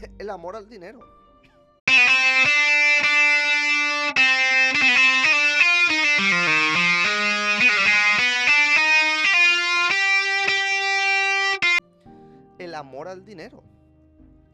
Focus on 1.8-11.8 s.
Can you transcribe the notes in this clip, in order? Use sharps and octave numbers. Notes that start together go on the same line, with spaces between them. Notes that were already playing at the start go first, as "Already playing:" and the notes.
C4
B3
C4
D4
D4
C4
D4
C4
B3
C4
D#4
D4
F4
D#4
D4
G3
F3
D#3
F3
G#3
B3
G#3
G3
G#3
B3
D4
D#4
G4
F4
G4
G4
F4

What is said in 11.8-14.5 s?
El amor al dinero.